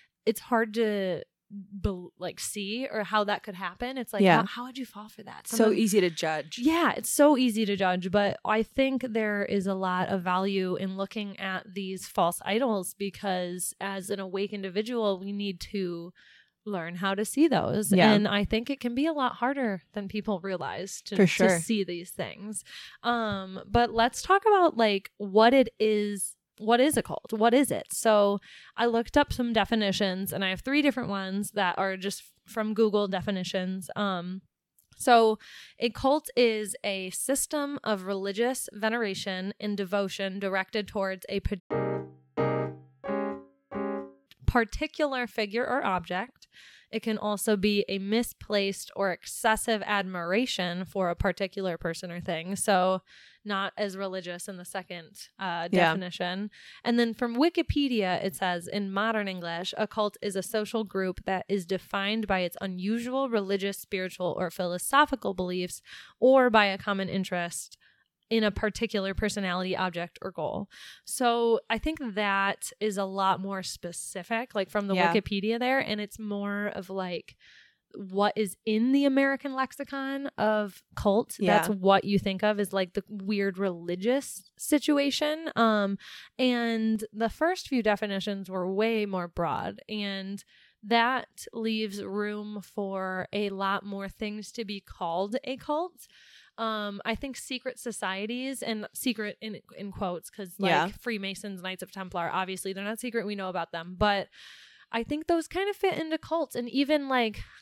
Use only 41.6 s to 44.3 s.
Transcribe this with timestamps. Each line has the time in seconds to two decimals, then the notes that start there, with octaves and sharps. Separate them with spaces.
41.70 C3 G3 A#3 D#4 G#4
42.37 C3 G3 A#3 D#4 G#4
43.04 G#3 C#4 G4 C#5
43.71 G#3 C#4 G4 C#5